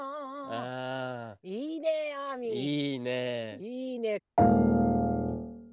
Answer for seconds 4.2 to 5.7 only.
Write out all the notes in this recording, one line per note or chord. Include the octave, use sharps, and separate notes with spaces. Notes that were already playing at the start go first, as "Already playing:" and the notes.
D#1 G#3 A#3 F5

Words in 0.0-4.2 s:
あああいいねアーミー。ーいいね。いいね。